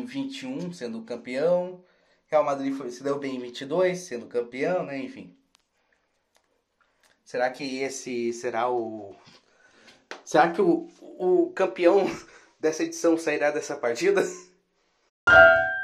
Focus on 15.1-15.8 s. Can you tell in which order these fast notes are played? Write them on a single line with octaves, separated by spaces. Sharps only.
F6 G6 E5 F#5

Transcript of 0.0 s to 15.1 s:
21, sendo campeão. Real Madrid foi, se deu bem em 22, sendo campeão, né? Enfim. Será que esse será o. Será que o, o campeão dessa edição sairá dessa partida?